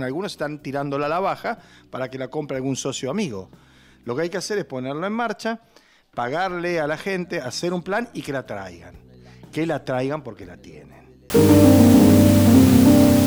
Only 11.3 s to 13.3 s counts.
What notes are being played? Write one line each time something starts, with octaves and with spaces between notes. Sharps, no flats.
G2 D#3 G#3 A#4
D4
C4
A#3
G2 D#3 G#3
A#3
F2 C3 G3 C4
A#3
D4
C4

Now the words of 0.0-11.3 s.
Algunos están tirándola a la baja para que la compre algún socio amigo. Lo que hay que hacer es ponerlo en marcha, pagarle a la gente, hacer un plan y que la traigan. Que la traigan porque la tienen.